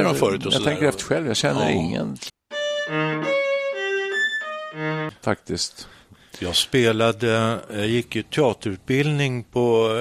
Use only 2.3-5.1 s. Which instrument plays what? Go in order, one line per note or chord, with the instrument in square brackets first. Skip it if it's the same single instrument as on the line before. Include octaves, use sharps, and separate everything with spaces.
[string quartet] D5
D#3
C#5
G4
A6
D#5
D#3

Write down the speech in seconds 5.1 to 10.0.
faktiskt. Jag spelade, jag gick ju teaterutbildning på